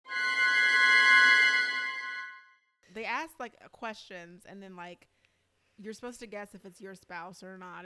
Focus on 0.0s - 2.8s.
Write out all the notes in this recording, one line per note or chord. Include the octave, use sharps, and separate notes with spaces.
C6 F#6 G#6 B6 C7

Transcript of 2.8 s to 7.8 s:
They ask like questions, and then like you're supposed to guess if it's your spouse or not.